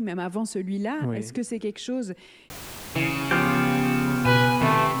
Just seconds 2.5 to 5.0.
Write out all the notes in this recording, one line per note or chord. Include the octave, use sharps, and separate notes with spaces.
C#3 E3
F3 B3 F4 G4
B2 B4 G#5
C3 D#3 A3